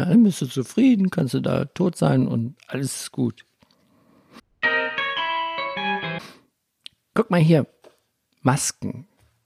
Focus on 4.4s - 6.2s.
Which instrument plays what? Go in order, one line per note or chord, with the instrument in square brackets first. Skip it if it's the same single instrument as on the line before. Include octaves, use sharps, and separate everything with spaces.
[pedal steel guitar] C4 A#4 D#5
C#5
E4 B5 C6
C#5
G3 G#5
E3 C5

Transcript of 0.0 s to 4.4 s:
Dann bist du zufrieden, kannst du da tot sein und alles ist gut.